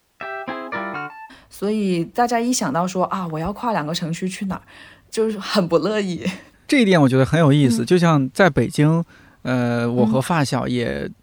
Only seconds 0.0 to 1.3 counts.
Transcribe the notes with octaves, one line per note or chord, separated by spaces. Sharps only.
G4 E5
C4 E4 G#4
G3 E4 F4 A#4 D5
D3 F#4 F6
A5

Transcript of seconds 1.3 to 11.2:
所以大家一想到说啊，我要跨两个城区去哪儿，就是很不乐意。这一点我觉得很有意思，就像在北京，呃，我和发小也。